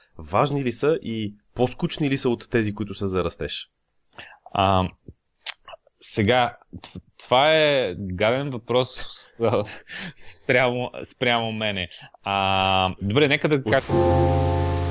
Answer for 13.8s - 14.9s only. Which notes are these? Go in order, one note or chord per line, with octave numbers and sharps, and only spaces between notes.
F2 C#3 F3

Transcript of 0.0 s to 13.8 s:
важни ли са и по-скучни ли са от тези, които са за растеж? А, сега, това е гаден въпрос спрямо, спрямо мене. А, добре, нека да кажем...